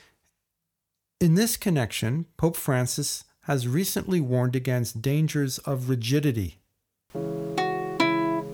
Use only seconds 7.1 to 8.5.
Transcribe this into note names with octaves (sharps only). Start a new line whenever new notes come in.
C#3 E3 G#3 C#4
F#4
C#3 E3 G#3 C#4 E4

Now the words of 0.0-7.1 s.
In this connection, Pope Francis has recently warned against dangers of rigidity